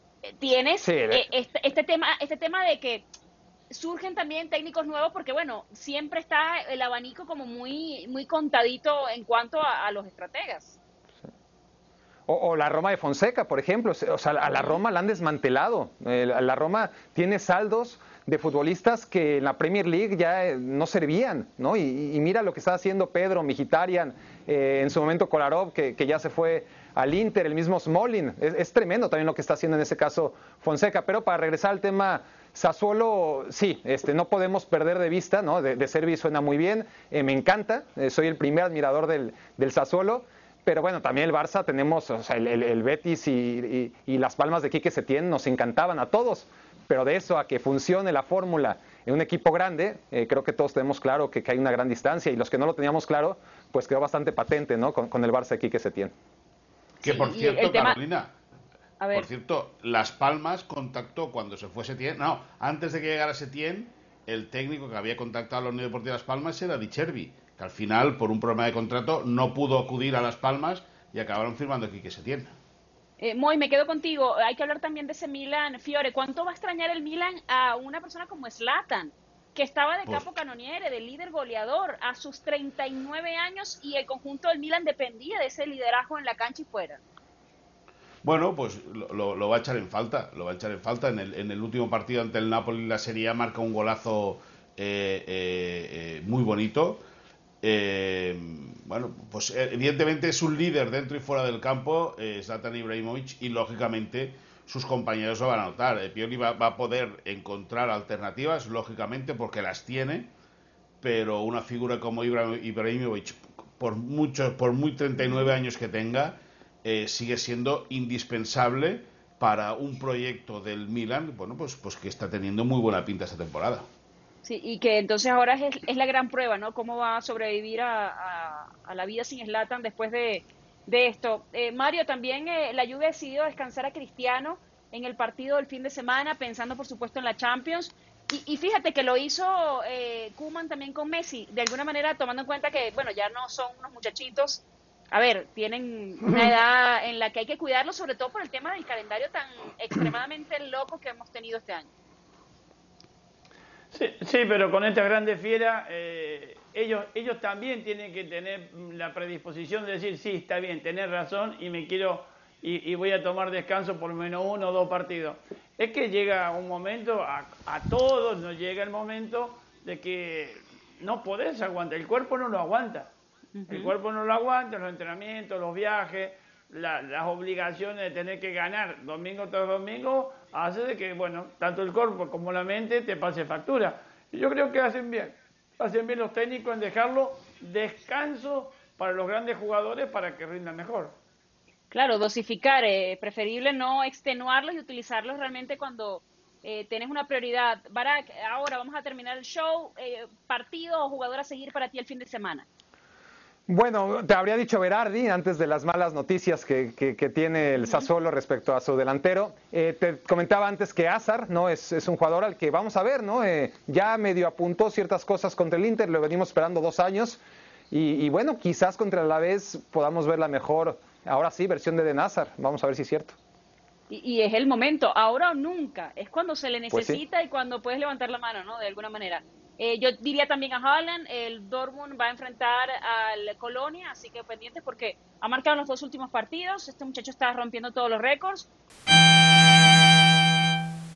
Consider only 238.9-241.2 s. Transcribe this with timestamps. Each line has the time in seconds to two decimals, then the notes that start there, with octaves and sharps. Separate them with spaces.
239.09 E3 G5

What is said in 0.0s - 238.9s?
eh, tienes eh, este, este, tema, este tema de que surgen también técnicos nuevos porque, bueno, siempre está el abanico como muy, muy contadito en cuanto a, los estrategas. O, la Roma de Fonseca, por ejemplo. O sea, a la Roma la han desmantelado. la Roma tiene saldos de futbolistas que en la Premier League ya eh, no servían, ¿no? Y, mira lo que está haciendo Pedro, Mijitarian, eh, en su momento Kolarov, que, ya se fue al Inter, el mismo Smolin. Es, tremendo también lo que está haciendo en ese caso Fonseca. Pero para regresar al tema Sassuolo, sí, este, no podemos perder de vista, ¿no? De, de Servi suena muy bien, eh, me encanta, soy el primer admirador del, del Sassuolo. Pero bueno, también el Barça tenemos, o sea, el, Betis y, y, las palmas de Quique Setién nos encantaban a todos pero de eso a que funcione la fórmula en un equipo grande, eh, creo que todos tenemos claro que, hay una gran distancia y los que no lo teníamos claro, pues quedó bastante patente ¿no? con, el Barça aquí que se tiene. Que por cierto, Carolina, por cierto, Las Palmas contactó cuando se fue Setién, no, antes de que llegara Setién, el técnico que había contactado a la Unión Deportiva Las Palmas era Di Chervi, que al final, por un problema de contrato, no pudo acudir a Las Palmas y acabaron firmando aquí que Setién. Eh, Moy, me quedo contigo. Hay que hablar también de ese Milan. Fiore, ¿cuánto va a extrañar el Milan a una persona como Slatan, que estaba de capo canoniere, de líder goleador, a sus 39 años y el conjunto del Milan dependía de ese liderazgo en la cancha y fuera? Bueno, pues lo, va a echar en falta, lo va a echar en falta. En el, en el último partido ante el Napoli la Serie marca un golazo eh, eh, muy bonito. Eh, bueno, pues eh, evidentemente es un líder dentro y fuera del campo, eh, Zlatan Ibrahimovic, y lógicamente sus compañeros lo van a notar. Eh, Pioli va, a poder encontrar alternativas, lógicamente, porque las tiene, pero una figura como Ibrahimovic, por, mucho, por muy 39 años que tenga, sigue siendo indispensable para un proyecto del Milan, bueno, pues, pues que está teniendo muy buena pinta esta temporada. Sí, y que entonces ahora es, es, la gran prueba, ¿no? Cómo va a sobrevivir a, a, la vida sin Slatan después de, de esto. Eh, Mario, también eh, la Juve decidido descansar a Cristiano en el partido del fin de semana, pensando por supuesto en la Champions. Y, y fíjate que lo hizo eh, Kuman también con Messi, de alguna manera tomando en cuenta que, bueno, ya no son unos muchachitos. A ver, tienen una edad en la que hay que cuidarlos, sobre todo por el tema del calendario tan extremadamente loco que hemos tenido este año. Sí, sí, pero con esta grande fiera, eh, ellos, ellos también tienen que tener la predisposición de decir, sí, está bien, tenés razón y me quiero y, voy a tomar descanso por menos uno o dos partidos. Es que llega un momento, a, a todos nos llega el momento de que no podés aguantar, el cuerpo no lo aguanta. El cuerpo no lo aguanta, los entrenamientos, los viajes, las obligaciones de tener que ganar domingo tras domingo hace de que, bueno, tanto el cuerpo como la mente te pase factura. Y yo creo que hacen bien, hacen bien los técnicos en dejarlo descanso para los grandes jugadores para que rindan mejor. Claro, dosificar, eh, preferible no extenuarlos y utilizarlos realmente cuando eh, tenés una prioridad. Barak, ahora vamos a terminar el show, eh, partido o jugador a seguir para ti el fin de semana. Bueno, te habría dicho Berardi antes de las malas noticias que, tiene el Sassuolo respecto a su delantero. Eh, te comentaba antes que Azar, ¿no? Es, un jugador al que vamos a ver, ¿no? Eh, ya medio apuntó ciertas cosas contra el Inter, lo venimos esperando dos años. Y, bueno, quizás contra el Alavés podamos ver la mejor, ahora sí, versión de Denazar. Vamos a ver si es cierto. y, es el momento, ahora o nunca, es cuando se le pues necesita y cuando puedes levantar la mano, ¿no? De alguna manera. Eh, yo diría también a Haaland, el Dortmund va a enfrentar al Colonia, así que pendientes porque ha marcado los dos últimos partidos, este muchacho está rompiendo todos los récords